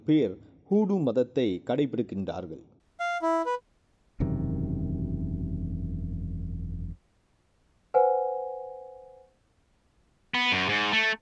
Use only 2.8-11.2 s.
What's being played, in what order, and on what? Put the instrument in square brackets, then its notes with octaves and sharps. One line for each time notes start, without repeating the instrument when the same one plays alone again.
[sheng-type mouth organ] F5
E4
B4
[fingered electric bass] E1 F#2 C3 D#3
[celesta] B4 C5 F#5 G#5
[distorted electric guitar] B3
F#2
G#2
A3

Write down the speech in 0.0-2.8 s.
பேர் ஹூடு மதத்தை கடைபிடிக்கின்றார்கள்.